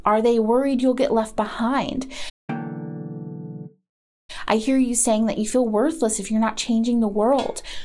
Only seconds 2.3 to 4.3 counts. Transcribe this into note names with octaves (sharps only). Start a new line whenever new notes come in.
B1 D3 E3 A#3 G5